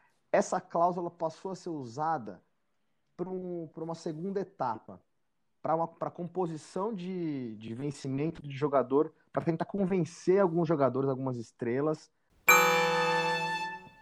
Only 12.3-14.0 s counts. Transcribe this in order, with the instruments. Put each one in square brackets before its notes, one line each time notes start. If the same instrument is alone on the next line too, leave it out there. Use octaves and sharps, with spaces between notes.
[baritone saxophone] E3 [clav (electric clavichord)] F#3 [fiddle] A5 [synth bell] D#6 D7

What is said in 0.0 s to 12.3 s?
essa cláusula passou a ser usada para um, uma segunda etapa, para composição de, de vencimento de jogador, para tentar convencer alguns jogadores, algumas estrelas,